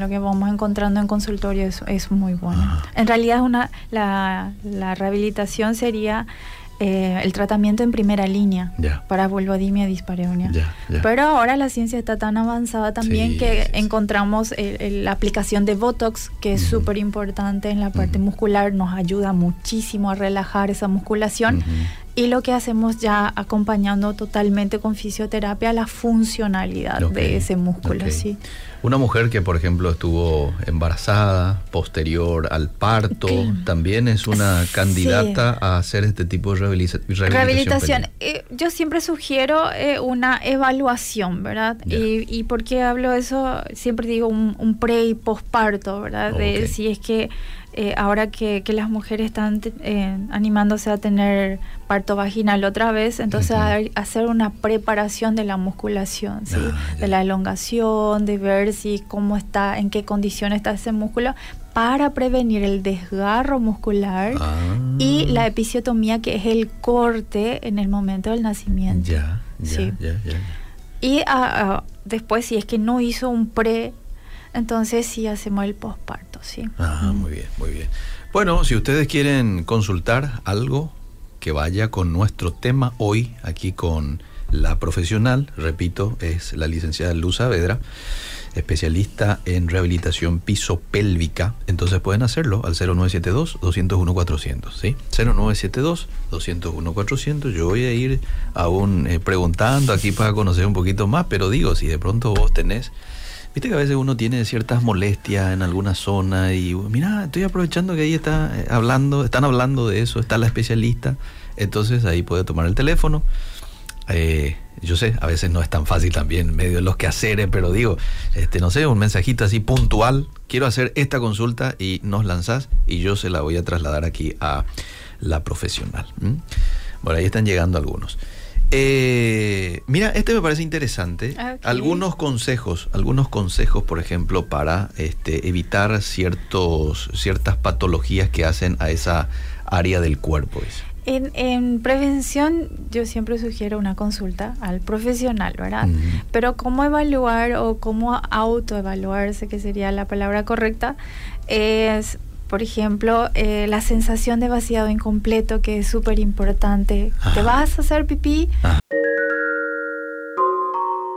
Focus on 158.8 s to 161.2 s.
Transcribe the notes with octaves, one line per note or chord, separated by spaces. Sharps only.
D#4 A#4 C#5 A#6
G#6
F#6
F6 G#6
F#4 C5 C6 D#6
A#5 C#6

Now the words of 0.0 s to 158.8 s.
Lo que vamos encontrando en consultorio es, es muy bueno. En realidad una, la, la rehabilitación sería eh, el tratamiento en primera línea para vulvodimia y dispareunia. Pero ahora la ciencia está tan avanzada también que encontramos la aplicación de Botox, que es súper importante en la parte muscular, nos ayuda muchísimo a relajar esa musculación. Y lo que hacemos ya acompañando totalmente con fisioterapia la funcionalidad de ese músculo. ¿sí? Una mujer que, por ejemplo, estuvo embarazada posterior al parto, también es una candidata a hacer este tipo de rehabilitación. Rehabilitación. Eh, yo siempre sugiero eh, una evaluación, ¿verdad? Y, y por qué hablo de eso, siempre digo un, pre y posparto, ¿verdad? De si es que eh, ahora que, las mujeres están eh, animándose a tener parto vaginal otra vez, entonces hacer una preparación de la musculación, ah, de la elongación, de ver si cómo está, en qué condición está ese músculo, para prevenir el desgarro muscular y ah. la episiotomía, que es el corte en el momento del nacimiento. Ya, ya, ya, Y ah, después, si es que no hizo un pre, entonces sí hacemos el posparto sí. Ah, muy bien, muy bien. Bueno, si ustedes quieren consultar algo que vaya con nuestro tema hoy, aquí con la profesional, repito, es la licenciada Luz Saavedra, especialista en rehabilitación pisopélvica. Entonces pueden hacerlo al 0972-201-400, ¿sí? 0972-201-400. Yo voy a ir aún eh, preguntando aquí para conocer un poquito más, pero digo, si de pronto vos tenés Viste que a veces uno tiene ciertas molestias en alguna zona y mira, estoy aprovechando que ahí está eh, hablando, están hablando de eso, está la especialista, entonces ahí puede tomar el teléfono. Eh, yo sé, a veces no es tan fácil también medio de los quehaceres, pero digo, este, no sé, un mensajito así puntual, quiero hacer esta consulta y nos lanzás y yo se la voy a trasladar aquí a la profesional. Bueno, ahí están llegando algunos. Eh, mira, este me parece interesante. Algunos consejos, algunos consejos, por ejemplo, para este, evitar ciertos, ciertas patologías que hacen a esa área del cuerpo. En, prevención yo siempre sugiero una consulta al profesional, ¿verdad? Pero cómo evaluar o cómo autoevaluarse, que sería la palabra correcta, es por ejemplo, eh, la sensación de vaciado incompleto, que es súper importante. Te vas a hacer pipí